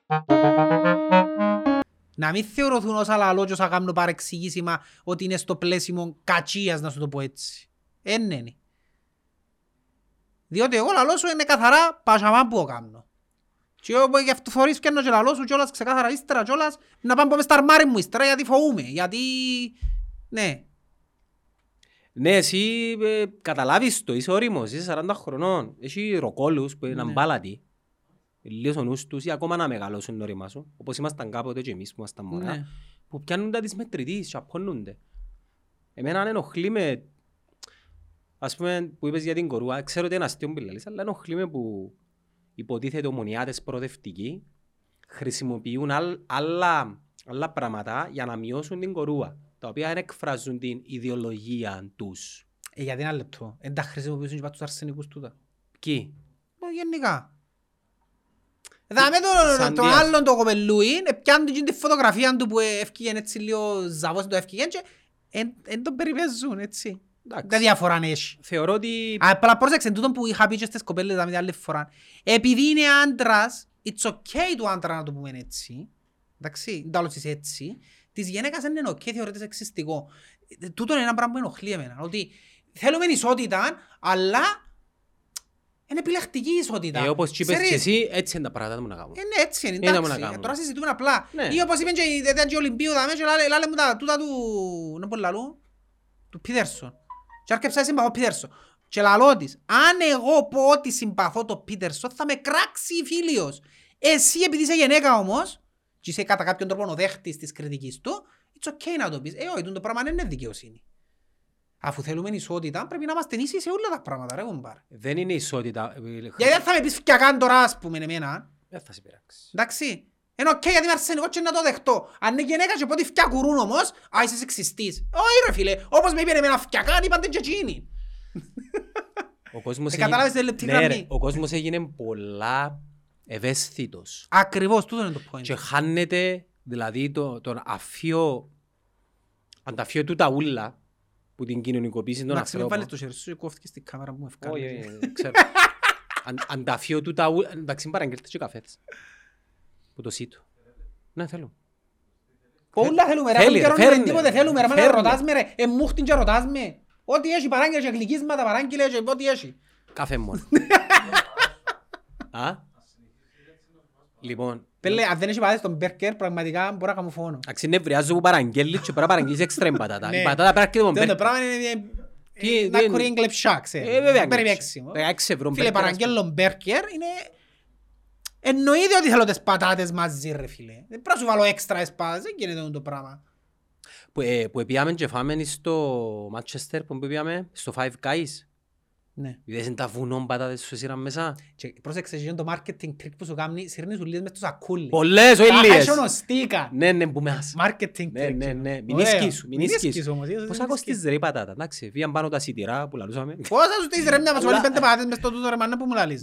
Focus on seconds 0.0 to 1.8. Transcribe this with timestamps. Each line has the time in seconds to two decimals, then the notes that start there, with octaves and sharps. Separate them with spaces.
0.11 D#3
0.29 C#3 D#4
0.43 D3
0.57 D#3
0.70 E3
0.84 F3
1.11 F#3
1.38 G#3
1.66 C#4